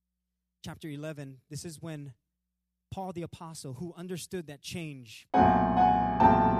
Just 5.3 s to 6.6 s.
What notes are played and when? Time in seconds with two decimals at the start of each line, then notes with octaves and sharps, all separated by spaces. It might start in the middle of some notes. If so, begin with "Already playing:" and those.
5.34 B1 A#2 F#3 A3 C4 F#5 G#5
5.77 F#5 G#5
6.20 B1 A#2 F#3 A3 C4 G5 A5